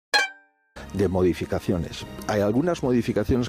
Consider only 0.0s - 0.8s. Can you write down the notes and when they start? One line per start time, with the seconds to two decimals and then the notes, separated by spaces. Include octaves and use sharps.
0.14 G#5
0.18 G5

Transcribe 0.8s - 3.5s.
de modificaciones. Hay algunas modificaciones